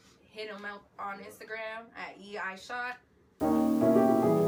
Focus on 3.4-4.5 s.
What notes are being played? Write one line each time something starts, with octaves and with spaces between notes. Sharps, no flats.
D#2 D#3 A#3 C#4 D#4
B2 A#3 C#4 E4
G4
E4
E3 G3 G#4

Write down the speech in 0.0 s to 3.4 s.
hit him out on Instagram at EiShoot.